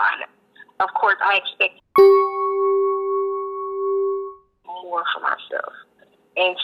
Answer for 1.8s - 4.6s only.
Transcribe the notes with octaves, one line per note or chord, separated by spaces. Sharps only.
G4 C#6